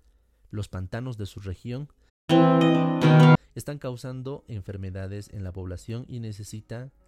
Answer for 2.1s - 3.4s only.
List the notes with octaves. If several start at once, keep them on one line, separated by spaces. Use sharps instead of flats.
E3 C4
D#5
D4
B2 D#3 A#4
B3 F5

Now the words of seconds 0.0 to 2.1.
Los pantanos de su región